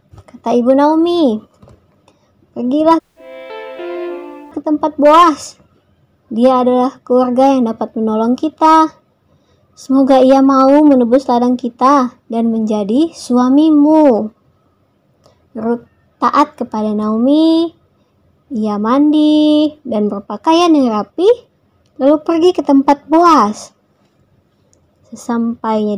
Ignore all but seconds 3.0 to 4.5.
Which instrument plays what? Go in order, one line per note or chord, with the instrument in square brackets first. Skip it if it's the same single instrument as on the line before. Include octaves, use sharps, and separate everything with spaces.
[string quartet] C4 E4
[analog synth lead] A4
F4
[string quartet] D4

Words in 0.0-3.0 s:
kata ibu Naomi, pergilah